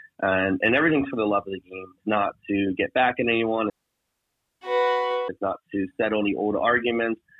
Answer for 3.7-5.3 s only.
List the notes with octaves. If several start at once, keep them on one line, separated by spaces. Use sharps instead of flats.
F#4 B4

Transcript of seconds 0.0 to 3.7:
And, and everything's for the love of the game. It's not to get back at anyone.